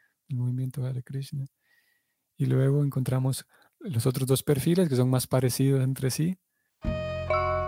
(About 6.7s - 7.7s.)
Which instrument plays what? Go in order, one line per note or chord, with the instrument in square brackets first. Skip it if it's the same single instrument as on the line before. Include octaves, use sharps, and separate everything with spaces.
[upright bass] F1 F2 [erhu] D#5
[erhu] F#4 [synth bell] D#5 E6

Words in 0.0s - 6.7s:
el movimiento de Krishna. Y luego encontramos los otros dos perfiles que son más parecidos entre sí,